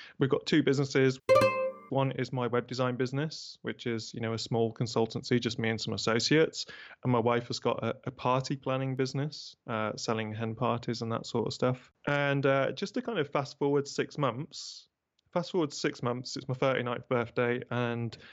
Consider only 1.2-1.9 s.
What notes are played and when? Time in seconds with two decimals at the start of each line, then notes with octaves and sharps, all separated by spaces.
1.29 C5
1.35 D5
1.41 C5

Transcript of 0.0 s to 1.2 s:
We've got two businesses.